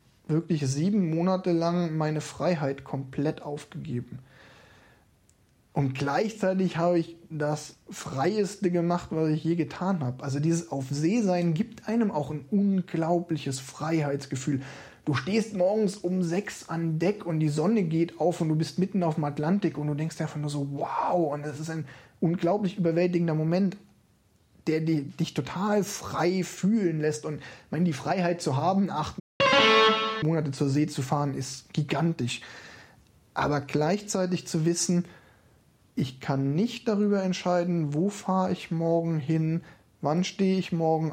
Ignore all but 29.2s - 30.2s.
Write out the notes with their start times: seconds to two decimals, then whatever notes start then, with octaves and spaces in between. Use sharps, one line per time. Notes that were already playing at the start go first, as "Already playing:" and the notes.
29.41 C#5
29.46 C5
29.52 C#4
29.58 A3